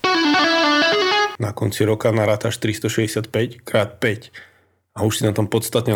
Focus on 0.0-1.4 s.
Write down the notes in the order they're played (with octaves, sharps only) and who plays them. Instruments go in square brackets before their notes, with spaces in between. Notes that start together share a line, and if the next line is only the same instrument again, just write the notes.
[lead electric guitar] F#4
E4
D4
F#4
D4
E4
D4
E4
G#4
F#4
G#4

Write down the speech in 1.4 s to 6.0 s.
na konci roka narátaš 365 krát 5 a už si na tom podstatne